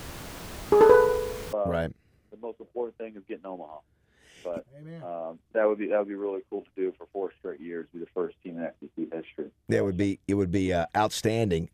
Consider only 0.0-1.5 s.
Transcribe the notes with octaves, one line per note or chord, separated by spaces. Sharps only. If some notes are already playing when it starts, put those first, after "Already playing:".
G#4
A4
B4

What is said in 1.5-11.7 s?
Uh, right. The most important thing is getting Omaha. But um, that would be that would be really cool to do for four straight years. Be the first team in SEC history. That would be it. Would be uh, outstanding.